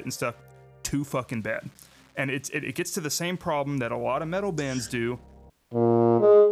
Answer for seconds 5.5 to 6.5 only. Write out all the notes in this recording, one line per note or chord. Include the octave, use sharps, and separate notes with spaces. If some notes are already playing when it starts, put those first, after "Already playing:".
A#2
G#3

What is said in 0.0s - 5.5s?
and stuff, too fucking bad. And it's it, it gets to the same problem that a lot of metal bands do.